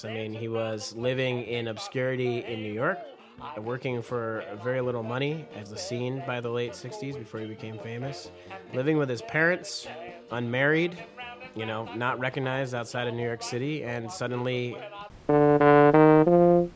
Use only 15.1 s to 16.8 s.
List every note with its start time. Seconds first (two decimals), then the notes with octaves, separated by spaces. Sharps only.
15.29 D3
15.60 D3
15.94 D#3
16.27 F3